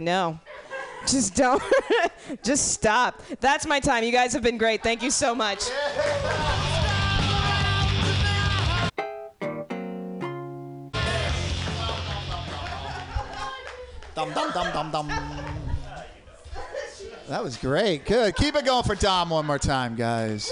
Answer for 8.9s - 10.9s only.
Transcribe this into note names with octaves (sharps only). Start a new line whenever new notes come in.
G#4 E5 G5
G2 A#2 D#3 G3
F#3 A#3 C4
C#3 F4 B5 C6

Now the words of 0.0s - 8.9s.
no, just don't, just stop. That's my time. You guys have been great. Thank you so much.